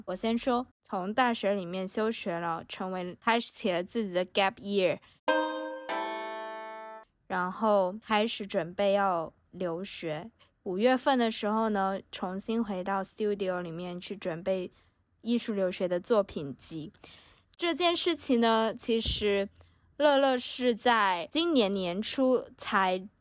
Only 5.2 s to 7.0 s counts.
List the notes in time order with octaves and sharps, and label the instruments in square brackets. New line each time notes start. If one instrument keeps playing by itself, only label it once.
[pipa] D#4 C5
G3 A3 E4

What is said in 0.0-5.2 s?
我先说，从大学里面休学了，成为开始起了自己的 gap year，